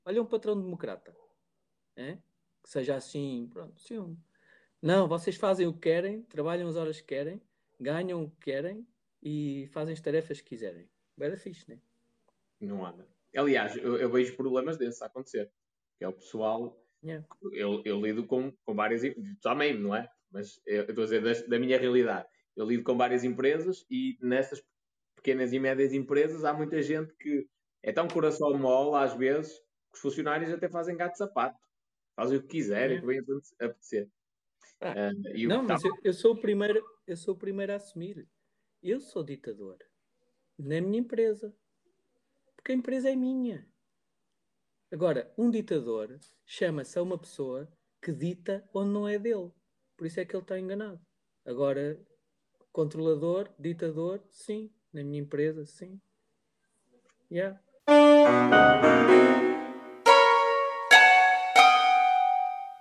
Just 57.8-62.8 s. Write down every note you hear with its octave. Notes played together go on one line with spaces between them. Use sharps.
D4 D5
B2 B3
D2 C3 G#3 G4 D#5 F#5
F#2 B2 A#3 D#4
B3 C4 D#4 E4 F#4
A#4 C#5 B5
C#5 F#5 G#5 A5
F#5 G5 D#6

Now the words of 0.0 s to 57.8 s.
Olha um patrão democrata. É? Que seja assim, pronto, sim. Não, vocês fazem o que querem, trabalham as horas que querem, ganham o que querem e fazem as tarefas que quiserem. Era fixe, né? Não anda. Aliás, eu, eu vejo problemas desses a acontecer. Que é o pessoal. Yeah. Eu, eu lido com, com várias. Também, não é? Mas eu estou a dizer da, da minha realidade. Eu lido com várias empresas e nessas pequenas e médias empresas, há muita gente que é tão coração mole, às vezes, que os funcionários até fazem gato sapato. Fazem o que quiserem, é. que bem apetecer. Ah, uh, não, mas eu, eu, sou o primeiro, eu sou o primeiro a assumir. Eu sou ditador. Na minha empresa. Porque a empresa é minha. Agora, um ditador chama-se a uma pessoa que dita onde não é dele. Por isso é que ele está enganado. Agora, controlador, ditador, sim. Na minha empresa, sim. Yeah.